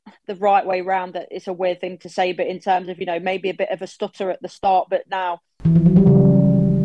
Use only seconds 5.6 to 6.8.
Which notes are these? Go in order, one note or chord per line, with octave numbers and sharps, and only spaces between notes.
E3
F3
F#3
G3
C#3